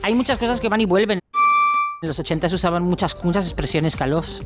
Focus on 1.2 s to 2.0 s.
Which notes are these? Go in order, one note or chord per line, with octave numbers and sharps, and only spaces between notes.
D6